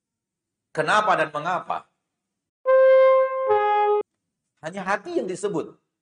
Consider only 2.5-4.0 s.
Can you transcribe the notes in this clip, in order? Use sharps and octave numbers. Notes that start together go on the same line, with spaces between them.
C5
G#4